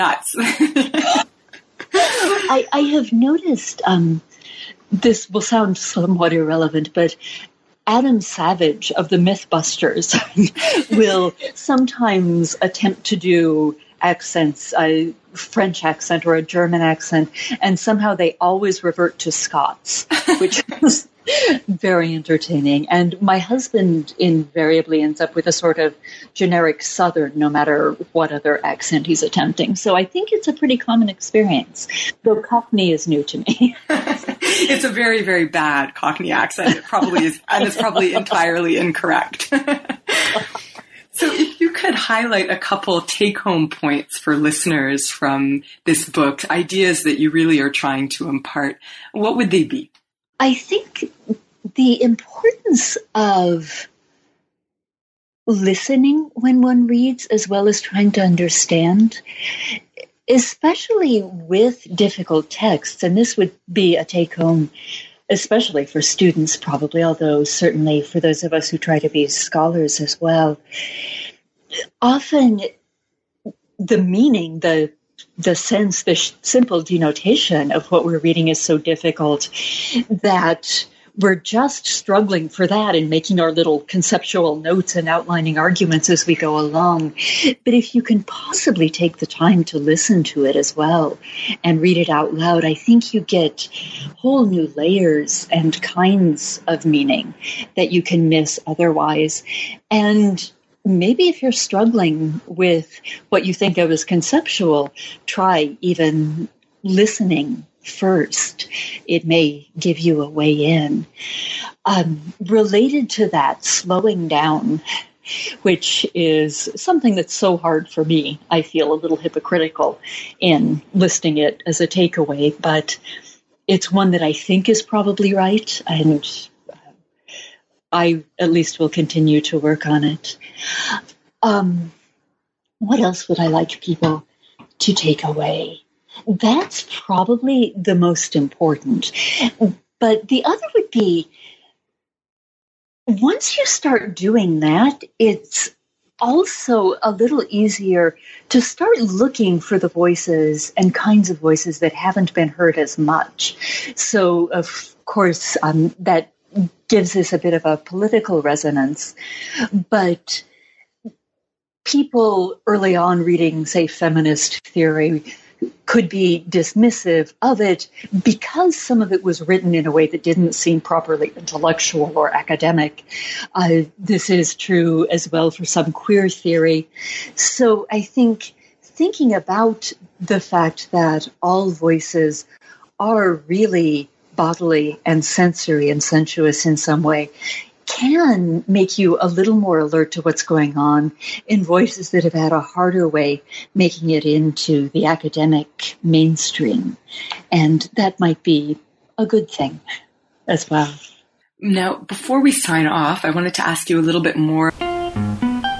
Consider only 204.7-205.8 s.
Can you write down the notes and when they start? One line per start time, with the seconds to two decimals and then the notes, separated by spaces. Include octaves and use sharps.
204.81 F4
205.16 G#2
205.42 B3
205.64 G5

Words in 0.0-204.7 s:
nuts. I, I have noticed um, this will sound somewhat irrelevant, but Adam Savage of the Mythbusters will sometimes attempt to do accents, a French accent or a German accent, and somehow they always revert to Scots, which is very entertaining. And my husband invariably ends up with a sort of generic Southern, no matter what other accent he's attempting. So I think it's a pretty common experience, though Cockney is new to me. it's a very, very bad Cockney accent. It probably is, and it's probably entirely incorrect. so, if you could highlight a couple take home points for listeners from this book, ideas that you really are trying to impart, what would they be? I think the importance of listening when one reads as well as trying to understand especially with difficult texts, and this would be a take home, especially for students, probably, although certainly for those of us who try to be scholars as well. Often, the meaning, the the sense, the sh- simple denotation of what we're reading is so difficult that we're just struggling for that and making our little conceptual notes and outlining arguments as we go along. But if you can possibly take the time to listen to it as well and read it out loud, I think you get whole new layers and kinds of meaning that you can miss otherwise. And maybe if you're struggling with what you think of as conceptual, try even listening first. It may give you a way in. Um, related to that, slowing down, which is something that's so hard for me. I feel a little hypocritical in listing it as a takeaway, but it's one that I think is probably right, and I at least will continue to work on it. Um, what else would I like people to take away? That's probably the most important. But the other would be once you start doing that, it's also a little easier to start looking for the voices and kinds of voices that haven't been heard as much. So, of course, um, that gives us a bit of a political resonance. But people early on reading, say, feminist theory could be dismissive of it because some of it was written in a way that didn't seem properly intellectual or academic. Uh, this is true as well for some queer theory. So I think thinking about the fact that all voices are really bodily and sensory and sensuous in some way can make you a little more alert to what's going on in voices that have had a harder way making it into the academic mainstream. And that might be a good thing as well. Now, before we sign off, I wanted to ask you a little bit more